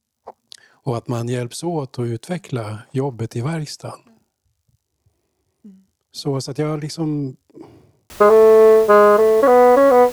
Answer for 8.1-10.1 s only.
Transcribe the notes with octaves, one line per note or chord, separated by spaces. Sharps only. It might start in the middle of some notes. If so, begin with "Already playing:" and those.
G#3
A3
G#3
A3
C#4
B3
C#4
B3